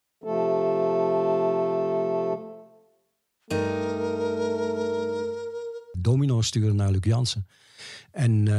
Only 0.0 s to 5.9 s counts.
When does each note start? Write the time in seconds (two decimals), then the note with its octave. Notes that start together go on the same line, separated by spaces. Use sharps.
0.24 C3 F3 A3 A4
3.50 G2 A3 D#4 A#4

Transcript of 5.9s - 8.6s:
Domino sturen, naar Luc Jansen. En